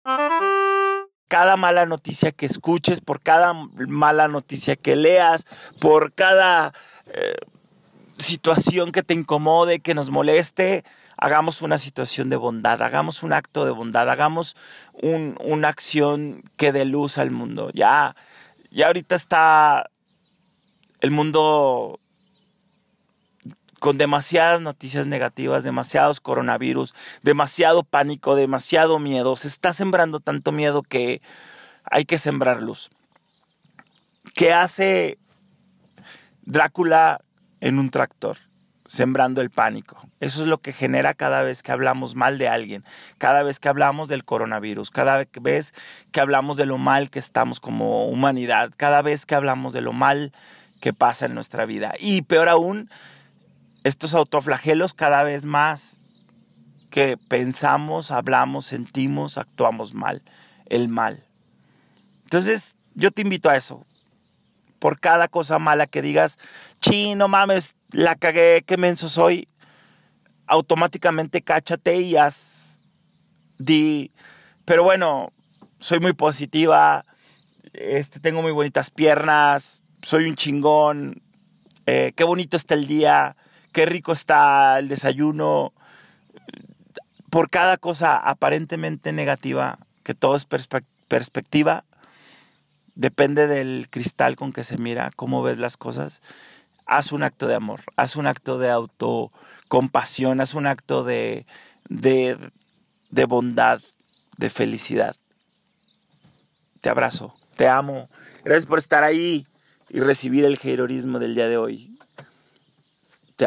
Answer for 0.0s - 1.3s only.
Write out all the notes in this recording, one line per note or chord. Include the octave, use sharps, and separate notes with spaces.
C4
D4
E4
G4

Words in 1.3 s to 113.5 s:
cada mala noticia que escuches, por cada mala noticia que leas, por cada eh, situación que te incomode, que nos moleste, hagamos una situación de bondad, hagamos un acto de bondad, hagamos una acción que dé luz al mundo. Ya, ya ahorita está el mundo con demasiadas noticias negativas, demasiados coronavirus, demasiado pánico, demasiado miedo. Se está sembrando tanto miedo que hay que sembrar luz. ¿Qué hace Drácula en un tractor, sembrando el pánico. Eso es lo que genera cada vez que hablamos mal de alguien, cada vez que hablamos del coronavirus, cada vez que hablamos de lo mal que estamos como humanidad, cada vez que hablamos de lo mal que pasa en nuestra vida. Y peor aún, estos autoflagelos cada vez más que pensamos, hablamos, sentimos, actuamos mal, el mal. Entonces, yo te invito a eso por cada cosa mala que digas, chino mames, la cagué, qué menso soy, automáticamente cáchate y haz, di, pero bueno, soy muy positiva, este, tengo muy bonitas piernas, soy un chingón, eh, qué bonito está el día, qué rico está el desayuno, por cada cosa aparentemente negativa, que todo es perspectiva, depende del cristal con que se mira, cómo ves las cosas. Haz un acto de amor, haz un acto de autocompasión, haz un acto de, de, de bondad, de felicidad. Te abrazo, te amo. Gracias por estar ahí y recibir el heroísmo del día de hoy. Te